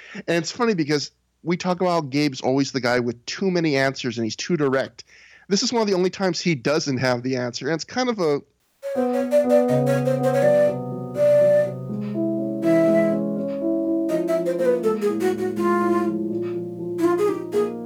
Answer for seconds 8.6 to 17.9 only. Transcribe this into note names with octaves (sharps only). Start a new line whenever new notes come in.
C#5
B3 C5
C#5
B3
D5
B3
D5
C#3 D#5
C#5
C#3
C5
B3
C5
C#5
F#3 D5
C3
F#3
C3 D5
F#3
C3
G#3
E4
C#4
E3 E5
G#3
C#4
C#4
E4
E4
F3 D#5
E5
F3
C5
A#3 C5
B4
G#3 A4
G#4
A2
F#4
A2
F#4
G#3 F4
A2
F3
A#2
F3
F3
E4
D#4 F4
G#4
D#4 G4
A#3 G#4